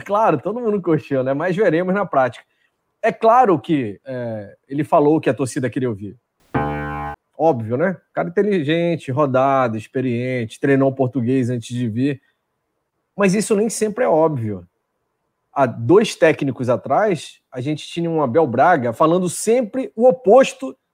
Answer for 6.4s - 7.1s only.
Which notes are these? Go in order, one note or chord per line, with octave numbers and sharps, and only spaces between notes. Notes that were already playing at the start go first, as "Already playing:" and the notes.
D2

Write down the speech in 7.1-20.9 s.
Óbvio, né? Cara inteligente, rodado, experiente, treinou português antes de vir. Mas isso nem sempre é óbvio. Há dois técnicos atrás, a gente tinha um Abel Braga falando sempre o oposto